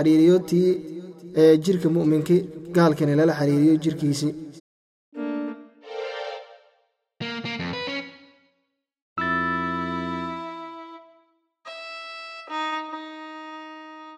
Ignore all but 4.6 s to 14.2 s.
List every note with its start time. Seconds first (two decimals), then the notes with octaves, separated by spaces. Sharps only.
5.16 A3 A#3 D4
5.79 A4 A#4 C5 D5 F5 G5
7.22 A#3
7.45 A#3
7.59 F2
7.73 B4
7.87 C#4
9.18 F2 E4 E6 A6
11.66 E5
12.49 D#4
12.89 D#4